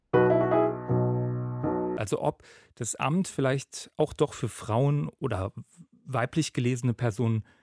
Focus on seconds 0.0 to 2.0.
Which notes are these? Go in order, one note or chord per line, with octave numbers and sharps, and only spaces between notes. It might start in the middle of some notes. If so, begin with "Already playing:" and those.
B1 B2 F#3 F#4 B4
E4
F#4
E4 G#4
B1 B2 F#3
B1 B2 F#3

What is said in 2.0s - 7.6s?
Also ob das Amt vielleicht auch doch für Frauen oder weiblich gelesene Personen